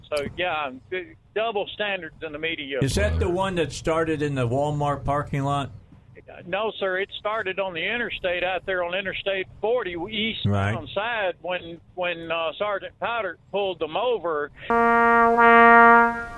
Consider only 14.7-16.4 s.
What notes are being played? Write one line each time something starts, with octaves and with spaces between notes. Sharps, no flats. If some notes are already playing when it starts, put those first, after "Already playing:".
Already playing: A#3
A#3